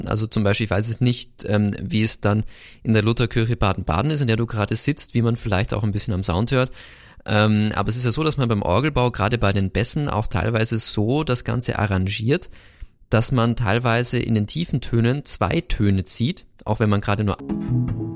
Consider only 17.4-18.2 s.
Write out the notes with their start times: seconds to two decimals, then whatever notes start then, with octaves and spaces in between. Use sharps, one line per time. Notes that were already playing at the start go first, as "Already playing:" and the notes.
Already playing: C#2
17.49 E3 G#3
17.68 B2
17.75 E3
17.88 A2
18.00 E3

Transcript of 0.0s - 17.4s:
Also zum Beispiel, ich weiß es nicht, ähm, wie es dann in der Lutherkirche Baden-Baden ist, in der du gerade sitzt, wie man vielleicht auch ein bisschen am Sound hört. Ähm, aber es ist ja so, dass man beim Orgelbau gerade bei den Bässen auch teilweise so das Ganze arrangiert, dass man teilweise in den tiefen Tönen zwei Töne zieht, auch wenn man gerade nur